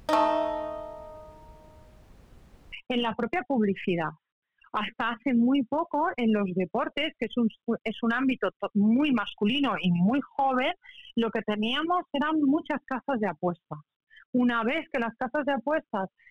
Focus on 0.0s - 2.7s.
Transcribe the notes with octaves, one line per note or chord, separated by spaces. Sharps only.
A3 D#4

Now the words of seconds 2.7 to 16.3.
en la propia publicidad. Hasta hace muy poco en los deportes, que es un, es un ámbito muy masculino y muy joven, lo que teníamos eran muchas casas de apuestas. Una vez que las casas de apuestas